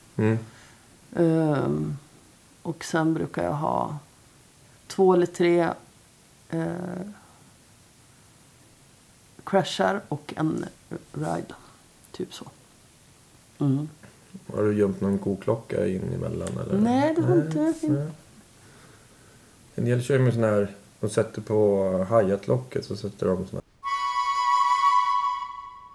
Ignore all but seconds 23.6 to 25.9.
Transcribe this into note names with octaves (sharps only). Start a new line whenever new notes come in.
B5 C#6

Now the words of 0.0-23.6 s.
Mm. Ehm, och sen brukar jag ha två eller tre eh, crashar och en ride. Typ så. Mm. Har du gömt någon koklocka in emellan? Eller? Nej, det har inte nej. En del kör ju med sån här, de sätter på hi-hat-locket så sätter de sån